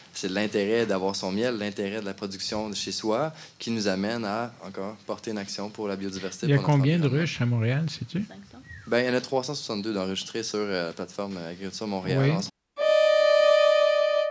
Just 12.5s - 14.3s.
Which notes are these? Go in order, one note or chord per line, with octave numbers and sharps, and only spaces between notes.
D5 D#5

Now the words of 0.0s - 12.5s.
c'est l'intérêt d'avoir son miel, l'intérêt de la production de chez soi, qui nous amène à, encore, porter une action pour la biodiversité. Il y a combien de ruches à Montréal, sais-tu? Ben, il y en a 362 d'enregistrés sur euh, la plateforme Agriculture Montréal en ce